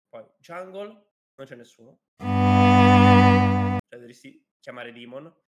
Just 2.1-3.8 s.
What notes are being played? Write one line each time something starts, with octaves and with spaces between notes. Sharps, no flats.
G2 B3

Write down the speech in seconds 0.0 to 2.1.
Poi, jungle, non c'è nessuno.